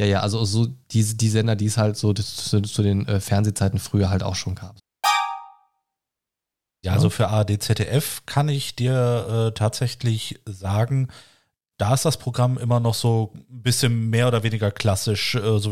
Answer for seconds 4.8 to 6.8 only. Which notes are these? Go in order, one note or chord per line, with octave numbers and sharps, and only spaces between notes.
G5 G#5 A#5 D6 D#6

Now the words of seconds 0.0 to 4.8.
ja, ja, also so diese die Sender, die es halt so zu, zu den äh, Fernsehzeiten früher halt auch schon gab.